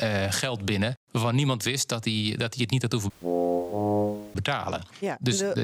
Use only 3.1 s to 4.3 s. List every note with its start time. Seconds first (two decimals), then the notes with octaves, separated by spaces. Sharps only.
3.24 F2
3.72 G#2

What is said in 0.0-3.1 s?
uh, geld binnen... waarvan niemand wist dat hij, dat hij het niet had hoeven